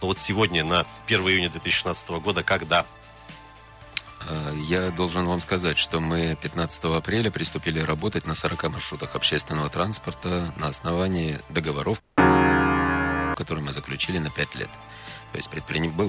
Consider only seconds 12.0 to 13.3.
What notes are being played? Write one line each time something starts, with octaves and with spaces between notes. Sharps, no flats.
D#2 C#3 F#3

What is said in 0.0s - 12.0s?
Но вот сегодня, на 1 июня 2016 года, когда Э, я должен вам сказать, что мы 15 апреля приступили работать на 40 маршрутах общественного транспорта на основании договоров,